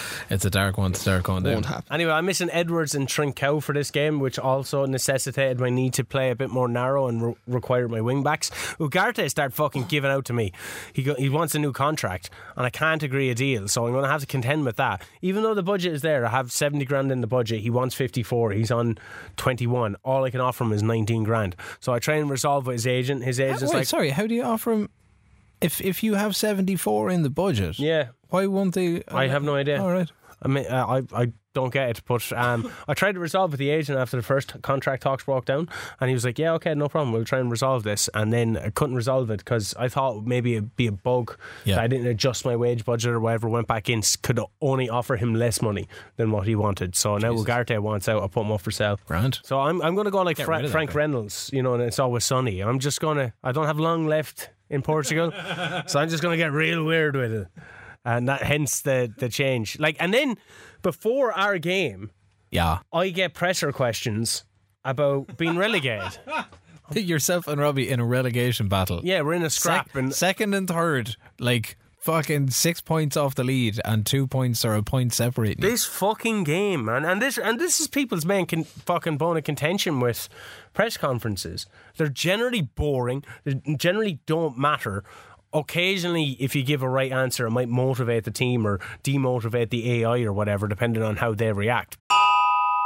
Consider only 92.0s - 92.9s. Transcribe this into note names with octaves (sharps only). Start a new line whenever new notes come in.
G#5 B5 D#6 E7